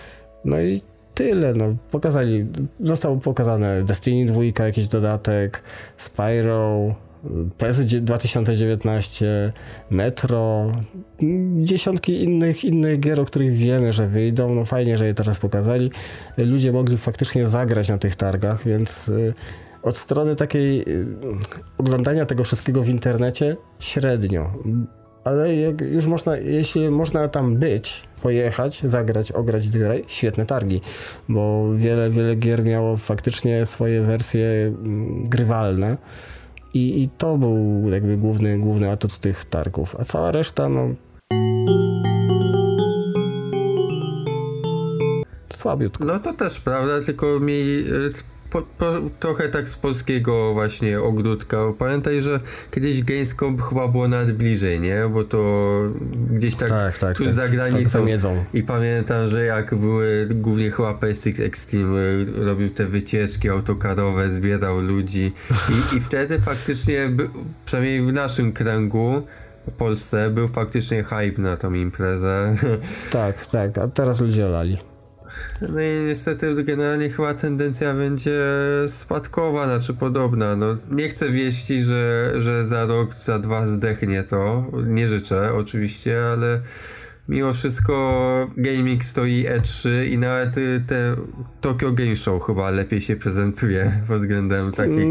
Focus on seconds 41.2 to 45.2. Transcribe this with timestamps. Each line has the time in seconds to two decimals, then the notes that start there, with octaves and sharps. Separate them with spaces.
41.31 A2 F#4
41.67 F3 G4
42.04 A2 G4
42.29 F#4
42.41 F3
42.54 G4
42.78 F#3 G#4
43.15 C3 G#4
43.53 C3 G4
43.77 F#4
43.90 D#3
44.01 G4
44.26 C3 A4
44.64 E3 A4
45.00 C3 A4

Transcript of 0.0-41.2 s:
No i tyle, no pokazali, zostało pokazane Destiny 2, jakiś dodatek, Spyro, PS 2019, Metro, dziesiątki innych, innych gier, o których wiemy, że wyjdą. No fajnie, że je teraz pokazali. Ludzie mogli faktycznie zagrać na tych targach, więc y, od strony takiej y, oglądania tego wszystkiego w internecie średnio. Ale jak już można, jeśli można tam być, pojechać, zagrać, ograć grę, świetne targi, bo wiele, wiele gier miało faktycznie swoje wersje mm, grywalne. I, I to był jakby główny, główny atut tych targów, a cała reszta, no,